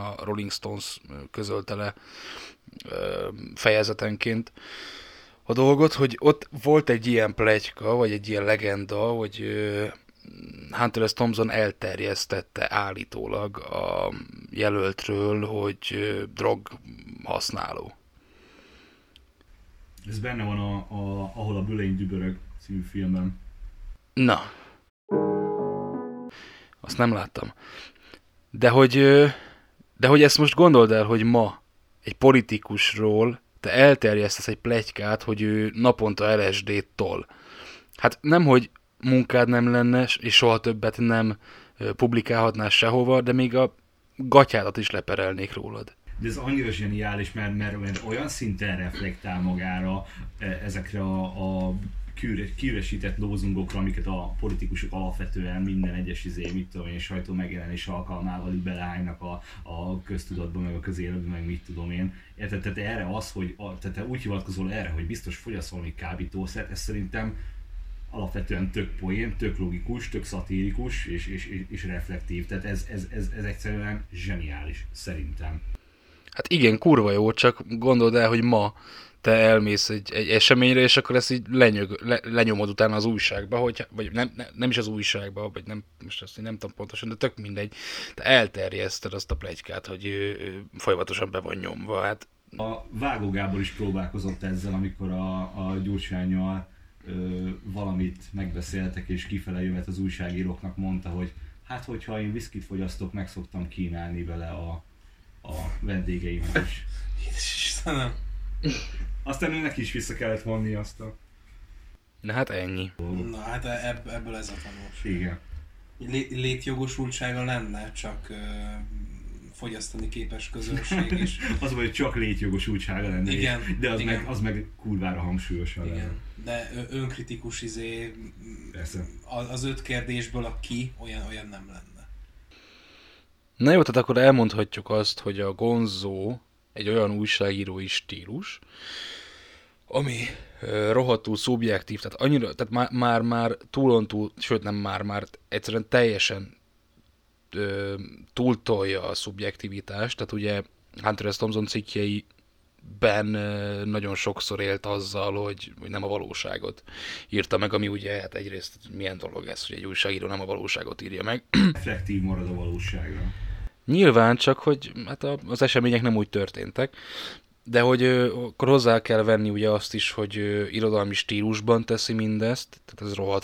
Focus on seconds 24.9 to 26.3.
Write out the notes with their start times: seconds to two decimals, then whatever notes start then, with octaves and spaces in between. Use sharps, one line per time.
25.11 G2 D#3 G#4
25.58 G1
25.94 B3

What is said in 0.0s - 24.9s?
a Rolling Stones ö, közölte le ö, fejezetenként a dolgot, hogy ott volt egy ilyen plegyka, vagy egy ilyen legenda, hogy Hunter S. Thompson elterjesztette állítólag a jelöltről, hogy drog használó. Ez benne van, a, a, ahol a Bülény dübörög című filmben. Na,